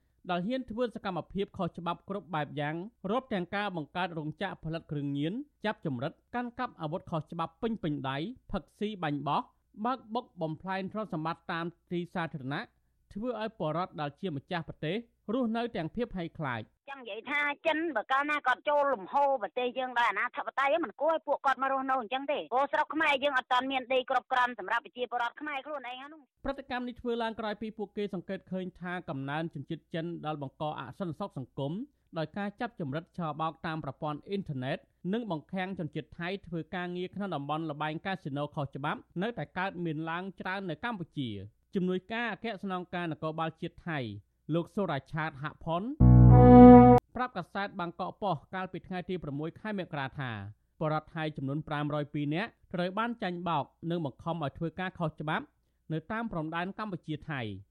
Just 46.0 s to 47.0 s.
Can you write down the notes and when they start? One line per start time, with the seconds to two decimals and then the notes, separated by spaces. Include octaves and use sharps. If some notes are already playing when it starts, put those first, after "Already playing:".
Already playing: B1 B2
46.32 B3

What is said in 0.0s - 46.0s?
ដែលហ៊ានធ្វើសកម្មភាពខុសច្បាប់គ្រប់បែបយ៉ាងរាប់ទាំងការបង្កើតរោងចក្រផលិតគ្រឿងញៀនចាប់ចម្រិតកាន់កាប់អាវុធខុសច្បាប់ពេញពេញដៃផឹកស៊ីបាញ់បោះបើកបុកបំផ្លាញទ្រព្យសម្បត្តិតាមទីសាធារណៈធ្វើឲ្យបរដ្ឋដែលជាម្ចាស់ប្រទេសរស់នៅទាំងភាពភ័យខ្លាចចង់និយាយថាចិនបើកាលណាគាត់ចូលលំហូរប្រទេសយើងដោយអាណាធិបតេយ្យមិនគួរឲ្យពួកគាត់មករស់នៅអញ្ចឹងទេព្រោះស្រុកខ្មែរយើងអត់ទាន់មានដីគ្រប់គ្រាន់សម្រាប់ប្រជាពលរដ្ឋខ្មែរខ្លួនឯងហ្នឹងប្រតិកម្មនេះធ្វើឡើងក្រោយពីពួកគេសង្កេតឃើញថាកំណើនជនជាតិចិនដែលបង្កអសន្តិសុខសង្គមដោយការចាប់ចម្រិតឆោបោកតាមប្រព័ន្ធអ៊ីនធឺណិតនិងបង្ខាំងជនជាតិថៃធ្វើការងារក្នុងតំបន់លបែងកាស៊ីណូខុសច្បាប់នៅតែកើតមានឡើងច្រើននៅកម្ពុជាជំនួយការអគ្គស្នងការនគរបាលជាតិថៃលោកសូរ៉ាឆាតហផុន